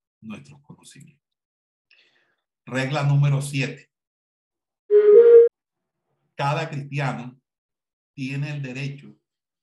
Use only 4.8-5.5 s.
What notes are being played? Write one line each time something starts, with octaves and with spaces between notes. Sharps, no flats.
G#4
A#4